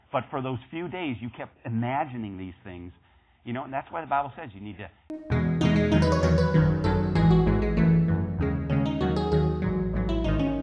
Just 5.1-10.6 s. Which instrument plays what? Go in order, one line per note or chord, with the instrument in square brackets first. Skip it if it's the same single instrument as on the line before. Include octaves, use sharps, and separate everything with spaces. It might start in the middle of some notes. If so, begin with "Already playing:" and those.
Already playing: [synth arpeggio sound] D#4
E2 B2 G#3
E2 B2 G#3 D#4
G#3
E2 D#3 F#3 D#4
B4
C#5
E2 D#3 F#3 C#5
B4
G#1 F#2 D#3 F#3
G#1 F#2 D#3 F#3 A4
A1 G#2 E3 G#3 G#4
F#4
A1 G#2 E3 G#3
G#3
G#1 F#2 E3 A3
G#1 F#2 E3
D#2 C#3 G#3
D#2 C#3 G#3 C#4
D#4
D#2 D#3 F#3 F#4
G#4
D#2 D#3 F#3 G#4
A1 G#2 F#3
A1 G#2 F#3
E4
G#1 G#2 D#3 D#4
C#4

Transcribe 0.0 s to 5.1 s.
But for those few days, you kept imagining these things. You know, and that's why the Bible says you need to